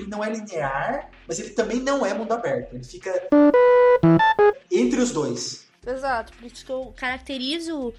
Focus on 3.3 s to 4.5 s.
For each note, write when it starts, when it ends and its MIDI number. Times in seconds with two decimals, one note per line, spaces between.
3.32 3.50 62
3.54 3.96 71
4.03 4.17 52
4.19 4.32 81
4.39 4.49 68